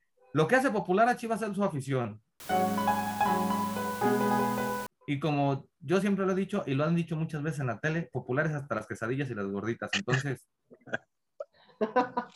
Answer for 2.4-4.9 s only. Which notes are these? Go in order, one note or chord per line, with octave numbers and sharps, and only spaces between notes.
G#2 F#3 C#4 F#5
B5
G#5
G#5
G#2 F#3 C#4 B5
B5
B4
B2 G#3 B3 G#4
B4
G#4
B4
B4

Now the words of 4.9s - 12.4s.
Y como yo siempre lo he dicho y lo han dicho muchas veces en la tele, populares hasta las quesadillas y las gorditas. Entonces,